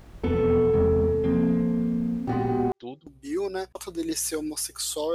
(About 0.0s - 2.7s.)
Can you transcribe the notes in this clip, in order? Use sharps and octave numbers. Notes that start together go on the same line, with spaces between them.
E1 F2 B3 A4
E2 C3 G#3
F3 A#3 C4
A#2 G#3 B3 F#4 G4